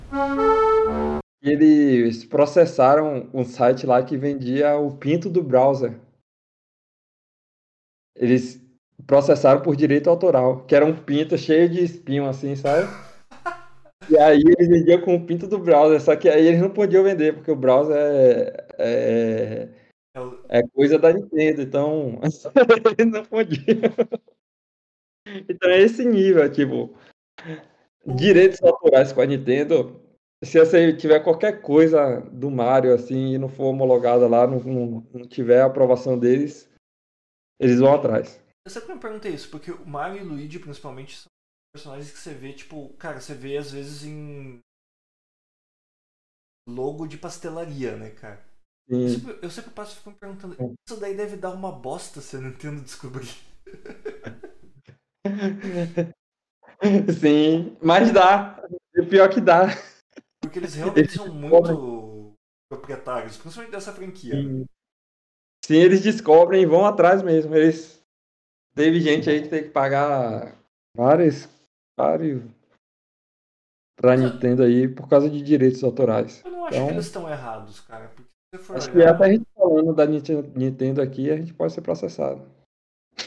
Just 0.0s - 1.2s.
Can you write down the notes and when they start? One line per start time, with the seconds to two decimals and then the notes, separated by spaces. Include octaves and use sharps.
0.12 C#4
0.37 A4
0.83 D2